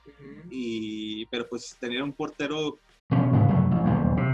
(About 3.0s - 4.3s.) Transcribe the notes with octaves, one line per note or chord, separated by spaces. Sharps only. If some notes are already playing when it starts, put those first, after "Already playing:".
B2 F3 C#4
G#2 C#3 B3
F1 F#2 F#3 A3
A1
D#1 B1 E2
C3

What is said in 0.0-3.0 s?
y, pero pues tener un portero